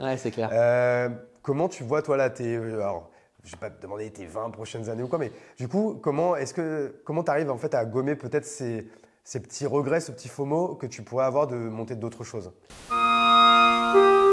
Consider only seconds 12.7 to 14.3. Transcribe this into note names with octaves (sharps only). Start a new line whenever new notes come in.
A#3 F4 D#6
G4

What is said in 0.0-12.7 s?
Ouais, c'est clair. Comment tu vois toi là, tes, alors, je vais pas te demander tes 20 prochaines années ou quoi, mais du coup, comment est-ce que comment t'arrives en fait à gommer peut-être ces ces petits regrets, ce petit FOMO que tu pourrais avoir de monter d'autres choses?